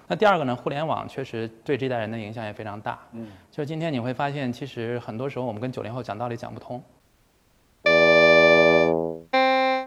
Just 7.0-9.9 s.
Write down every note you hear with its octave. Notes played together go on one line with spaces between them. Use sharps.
E2 D5
C4